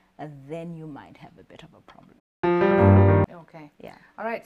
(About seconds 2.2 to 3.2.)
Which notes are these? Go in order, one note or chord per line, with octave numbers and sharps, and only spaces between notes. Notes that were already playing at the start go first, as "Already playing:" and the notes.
F3
G3
G3
G2 A#3
G3
D#3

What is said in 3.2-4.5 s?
Okay. Yeah. All right.